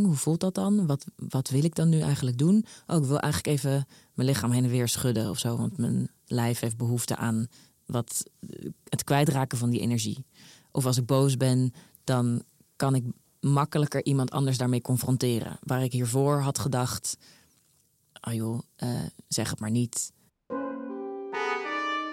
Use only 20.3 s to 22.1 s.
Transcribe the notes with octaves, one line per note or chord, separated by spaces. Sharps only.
A#3 C#4 B4 C5
G4
B3 G#4 A4 A#5
D#4 D5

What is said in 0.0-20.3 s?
Hoe voelt dat dan? Wat, wat wil ik dan nu eigenlijk doen? Oh, ik wil eigenlijk even mijn lichaam heen en weer schudden of zo. Want mijn lijf heeft behoefte aan wat, eh, het kwijtraken van die energie. Of als ik boos ben, dan kan ik makkelijker iemand anders daarmee confronteren. Waar ik hiervoor had gedacht, ah joh, eh, zeg het maar niet.